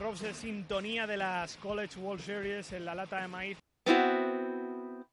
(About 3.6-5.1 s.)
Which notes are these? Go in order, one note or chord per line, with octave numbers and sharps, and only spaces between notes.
B3 C4 E4 F#4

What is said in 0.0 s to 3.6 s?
Roses, sintonía de las College World Series en la lata de maíz,